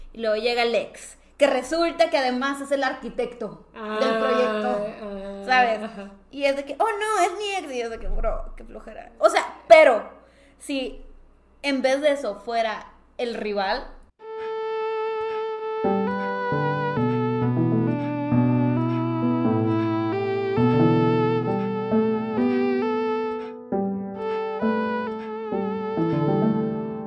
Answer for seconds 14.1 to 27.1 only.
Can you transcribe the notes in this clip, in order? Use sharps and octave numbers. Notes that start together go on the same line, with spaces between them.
A4
A4
G3
B4
D3
B2 A4
B2 B3
E3
A3
D4
B2
E4
B3
A2
E4
G4
B2 A4
D3
E3
G3 A4
A3
B3 G4
A4
G3
A4
A3 B4
A4
G3
E3
D3
G3
A3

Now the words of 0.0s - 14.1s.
Y luego llega el ex, que resulta que además es el arquitecto del Ah, proyecto. ah, ¿Sabes? ajá. Y es de que, oh no, es mi ex. Y es de que, bro, qué flojera. O sea, pero si en vez de eso fuera el rival,